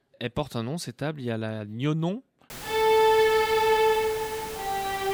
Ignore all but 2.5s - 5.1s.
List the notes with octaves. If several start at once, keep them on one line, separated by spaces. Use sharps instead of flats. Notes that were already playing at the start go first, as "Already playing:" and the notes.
A4
G4